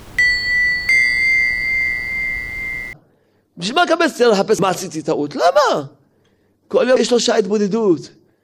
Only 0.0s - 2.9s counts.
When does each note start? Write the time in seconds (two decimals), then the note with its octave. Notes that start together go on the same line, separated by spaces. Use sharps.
0.19 B6
0.89 C7